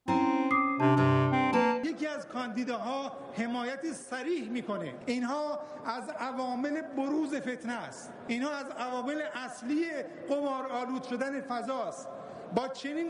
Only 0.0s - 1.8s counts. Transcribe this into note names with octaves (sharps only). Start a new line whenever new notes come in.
C4 C#4 E4 C5 A#5
D6 D#6 C7
C3 D4 A5
G2 C3 G3
C4
A#3 B4 A5